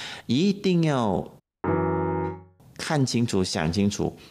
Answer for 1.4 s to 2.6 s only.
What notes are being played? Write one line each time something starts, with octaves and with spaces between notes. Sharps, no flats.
F#2 E3